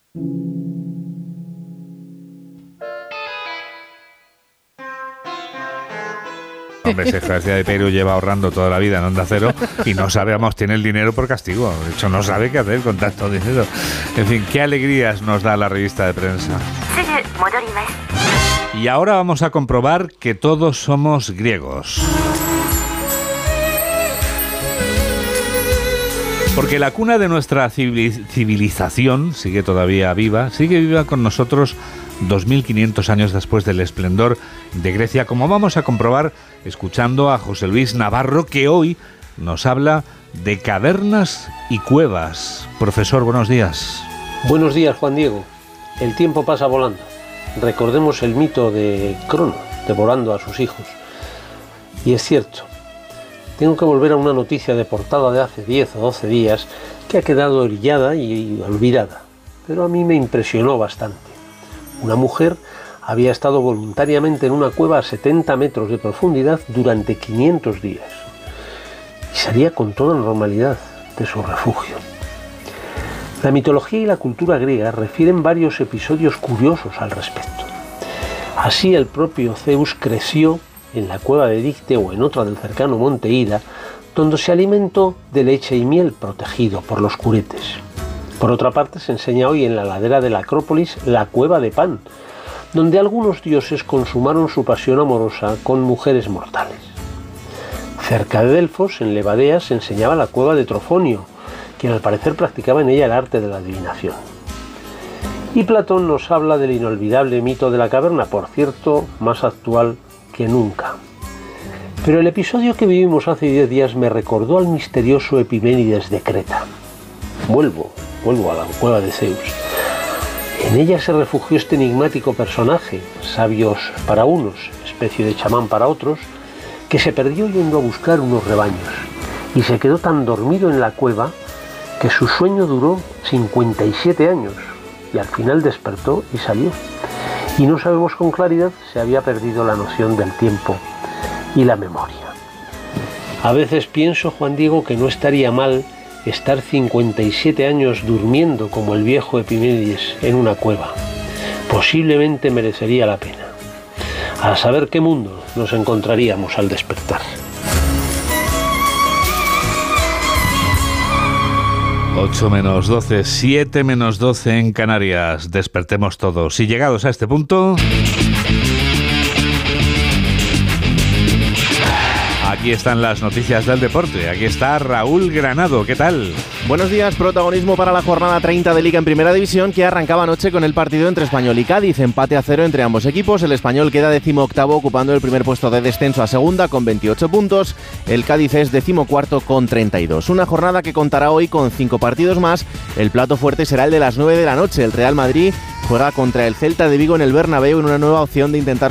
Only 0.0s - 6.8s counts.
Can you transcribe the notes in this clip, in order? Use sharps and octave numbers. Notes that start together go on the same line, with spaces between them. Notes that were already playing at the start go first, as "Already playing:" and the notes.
C#3 E3 F3
F4 A#4 D5 F5
A4 D#6
G#4 B4
E4 F5 B5
C4
B3 E4 F4
C3 C4
E2 G#3 A3
E4 B4
G4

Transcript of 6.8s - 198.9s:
sí. Hombre, Sergio García de Peiro lleva ahorrando toda la vida en Onda Cero y no sabemos, tiene el dinero por castigo. De hecho, no sabe qué hacer con tanto dinero. En fin, qué alegrías nos da la revista de prensa. Y ahora vamos a comprobar que todos somos griegos. Porque la cuna de nuestra civili- civilización sigue todavía viva, sigue viva con nosotros 2500 años después del esplendor de Grecia, como vamos a comprobar escuchando a José Luis Navarro, que hoy nos habla de cavernas y cuevas. Profesor, buenos días. Buenos días, Juan Diego. El tiempo pasa volando. Recordemos el mito de Crono, devorando a sus hijos. Y es cierto, tengo que volver a una noticia de portada de hace 10 o 12 días que ha quedado orillada y olvidada, pero a mí me impresionó bastante. Una mujer había estado voluntariamente en una cueva a 70 metros de profundidad durante 500 días y salía con toda normalidad de su refugio. La mitología y la cultura griega refieren varios episodios curiosos al respecto. Así el propio Zeus creció en la cueva de Dicte o en otra del cercano monte Ida, donde se alimentó de leche y miel protegido por los curetes. Por otra parte, se enseña hoy en la ladera de la Acrópolis la cueva de Pan, donde algunos dioses consumaron su pasión amorosa con mujeres mortales. Cerca de Delfos, en Levadea, se enseñaba la cueva de Trofonio, quien al parecer practicaba en ella el arte de la adivinación. Y Platón nos habla del inolvidable mito de la caverna, por cierto, más actual que nunca. Pero el episodio que vivimos hace 10 días me recordó al misterioso Epiménides de Creta. Vuelvo, vuelvo a la cueva de Zeus. En ella se refugió este enigmático personaje, sabios para unos, especie de chamán para otros, que se perdió yendo a buscar unos rebaños y se quedó tan dormido en la cueva que su sueño duró 57 años y al final despertó y salió. Y no sabemos con claridad si había perdido la noción del tiempo y la memoria. A veces pienso, Juan Diego, que no estaría mal estar 57 años durmiendo como el viejo Epiménides en una cueva. Posiblemente merecería la pena. A saber qué mundo nos encontraríamos al despertar. 8 menos 12, 7 menos 12 en Canarias. Despertemos todos. Y llegados a este punto... Aquí están las noticias del deporte. Aquí está Raúl Granado. ¿Qué tal? Buenos días, protagonismo para la jornada 30 de Liga en Primera División que arrancaba anoche con el partido entre Español y Cádiz, empate a cero entre ambos equipos. El Español queda decimoctavo ocupando el primer puesto de descenso a segunda con 28 puntos. El Cádiz es decimocuarto con 32. Una jornada que contará hoy con cinco partidos más. El plato fuerte será el de las 9 de la noche. El Real Madrid juega contra el Celta de Vigo en el Bernabéu en una nueva opción de intentar